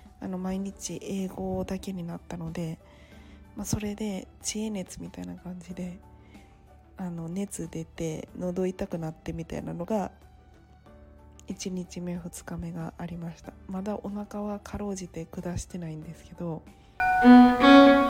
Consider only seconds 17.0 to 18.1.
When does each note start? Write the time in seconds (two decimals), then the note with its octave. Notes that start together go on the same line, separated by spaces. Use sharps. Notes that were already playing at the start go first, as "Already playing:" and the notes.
Already playing: F#5 F#6
17.22 B3
17.60 C#4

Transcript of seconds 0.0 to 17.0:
あの毎日英語だけになったので、まあ、それで知恵熱みたいな感じであの熱出て喉痛くなってみたいなのが 1日目2日目がありました。まだお腹はかろうじて下してないんですけど